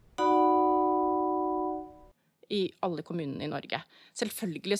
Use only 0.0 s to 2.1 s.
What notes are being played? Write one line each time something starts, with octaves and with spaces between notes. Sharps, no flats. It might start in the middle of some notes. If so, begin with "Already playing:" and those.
D#4 F#4 D5 F#5 B5